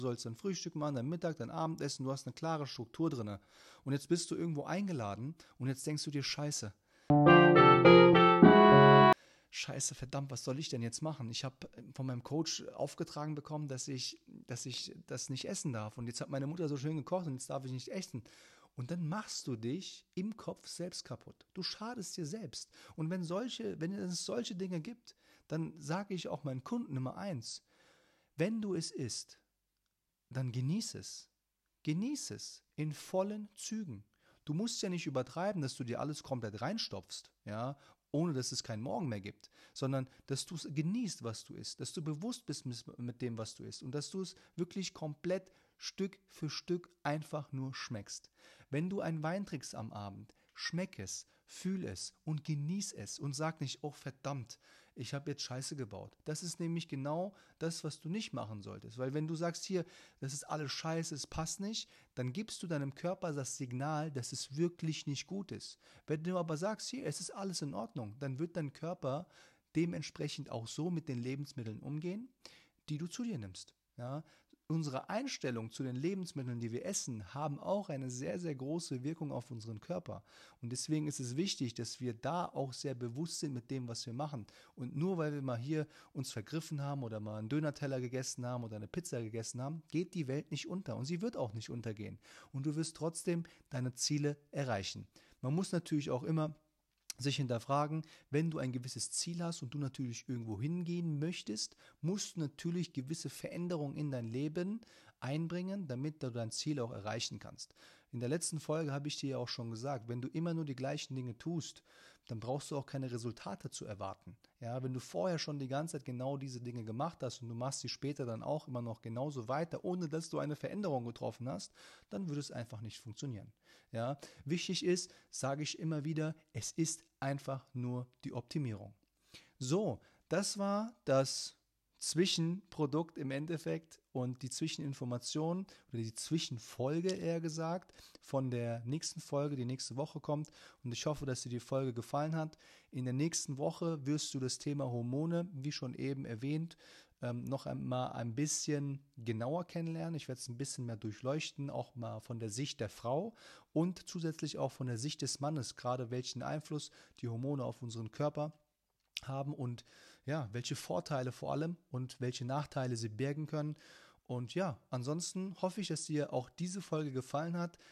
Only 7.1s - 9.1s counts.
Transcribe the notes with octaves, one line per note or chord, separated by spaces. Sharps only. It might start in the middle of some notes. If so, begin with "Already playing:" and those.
Already playing: D3
F3 F4 G4
C3 G4 A4
F3 G#4 A#4
F3 G4 A4
G#3 E4 F#4
C#3